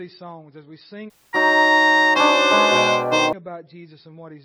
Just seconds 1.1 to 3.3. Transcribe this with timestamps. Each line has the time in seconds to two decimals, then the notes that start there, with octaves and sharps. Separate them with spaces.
1.34 F#3 D#4 A#5
2.16 C#4 D4 C5
2.51 G#3 B4 C6
2.71 B2 G5
3.12 D#3 C5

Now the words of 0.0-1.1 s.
these songs, as we sing